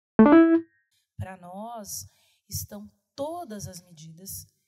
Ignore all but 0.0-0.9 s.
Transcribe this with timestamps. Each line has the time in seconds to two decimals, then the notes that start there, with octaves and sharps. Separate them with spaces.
0.19 A3
0.26 D4
0.32 E4